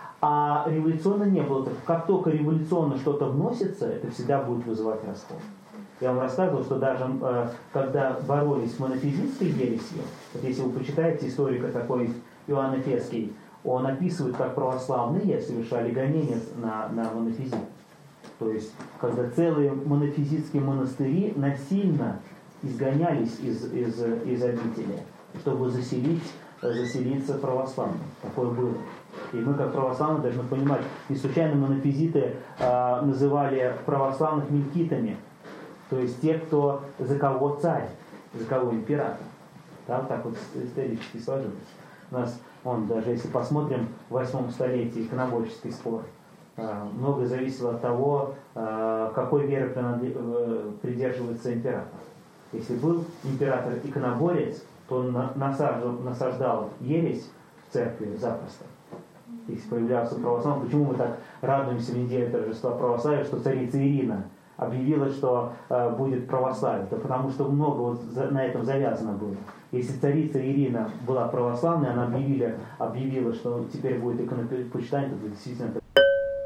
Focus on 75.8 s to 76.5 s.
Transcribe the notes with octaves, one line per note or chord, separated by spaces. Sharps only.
C#5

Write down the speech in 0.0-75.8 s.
А революционно не было. Так как только революционно что-то вносится, это всегда будет вызывать раскол. Я вам рассказывал, что даже э, когда боролись с монофизитской ересью, вот если вы почитаете историка такой Иоанн Эфесский, он описывает, как православные совершали гонения на, на монофизит. То есть, когда целые монофизитские монастыри насильно изгонялись из, из, из обители, чтобы заселить, заселиться православным. Такое было. И мы, как православные, должны понимать, не случайно монофизиты э, называли православных мелькитами, то есть те, кто за кого царь, за кого император. Да, вот так вот исторически сложилось. У нас, он, даже если посмотрим, в восьмом столетии иконоборческий спор, э, многое зависело от того, э, какой веры э, придерживается император. Если был император-иконоборец, то он насаждал, насаждал ересь в церкви запросто. Если появлялся православный, почему мы так радуемся в неделю торжества православия, что царица Ирина объявила, что э, будет православие? Да потому что много вот за, на этом завязано было. Если царица Ирина была православной, она объявила, объявила что теперь будет иконопочитание, то действительно это